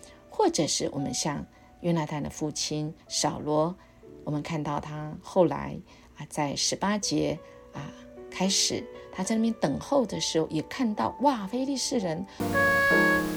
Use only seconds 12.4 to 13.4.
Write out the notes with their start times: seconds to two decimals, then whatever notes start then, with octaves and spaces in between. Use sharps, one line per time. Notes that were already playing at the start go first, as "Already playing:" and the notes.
Already playing: G2 F3 A#3
12.54 C#5
12.90 F3 G#3 D#4 A#4